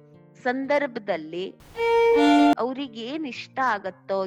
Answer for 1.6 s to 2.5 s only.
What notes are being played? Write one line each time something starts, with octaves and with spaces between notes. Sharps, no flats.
A#4
D4 F5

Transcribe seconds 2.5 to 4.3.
ಅವ್ರಿಗೆ ಏನ್ ಇಷ್ಟ ಆಗತ್ತೋ,